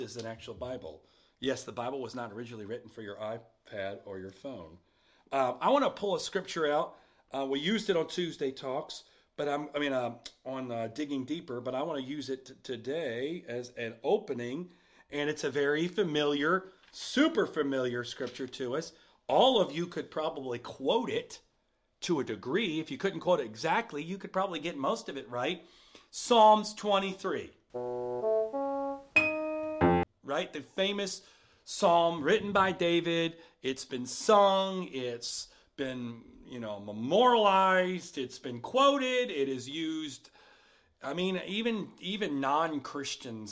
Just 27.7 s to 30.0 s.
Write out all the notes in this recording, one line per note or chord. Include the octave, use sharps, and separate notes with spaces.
B2
A3
C#4
D#4 D#7
F2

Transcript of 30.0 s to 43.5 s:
right? The famous psalm written by David. It's been sung, it's been, you know, memorialized, it's been quoted, it is used I mean, even even non Christians,